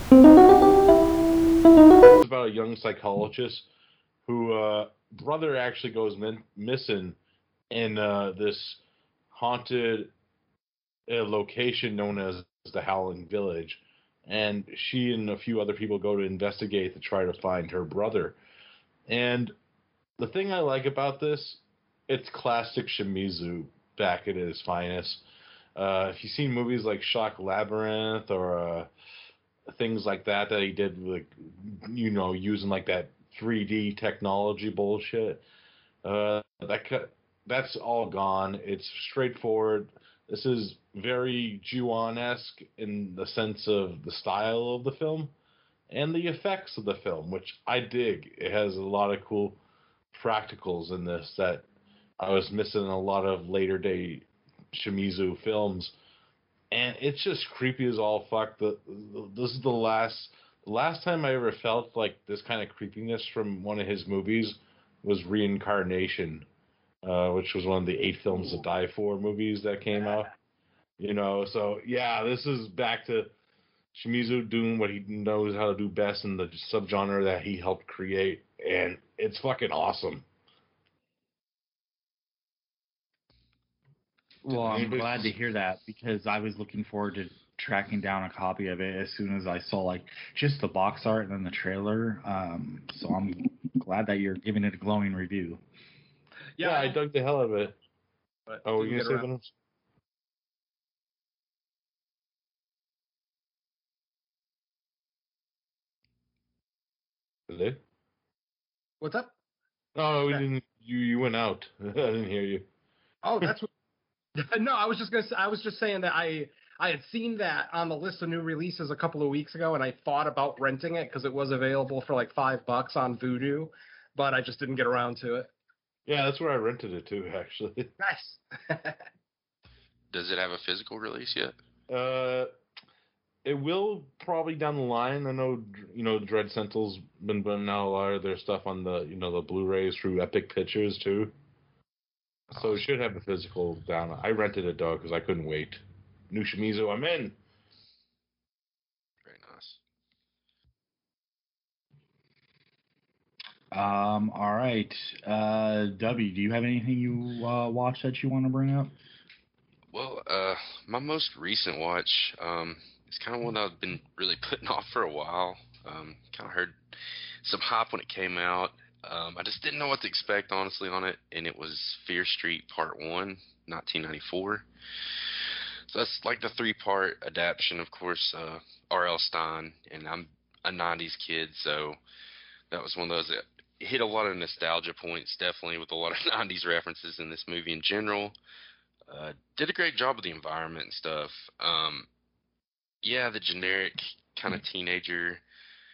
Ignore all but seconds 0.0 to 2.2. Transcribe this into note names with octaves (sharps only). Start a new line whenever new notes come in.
C4
D#4
F#4
G4
G4
E4
E4
D#4
F#4
B4